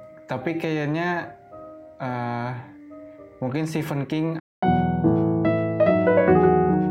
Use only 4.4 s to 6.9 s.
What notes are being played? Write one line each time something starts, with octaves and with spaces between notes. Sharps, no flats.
E2 B2 F#3 F#5
A2 E3
A2 E3 E5
D#5
G#2 F#3 E5
B4
C#5
E2 D#3 F#3 F#4
G#4
F#4
D#3 F#3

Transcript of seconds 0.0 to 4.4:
tapi kayaknya eh mungkin Stephen King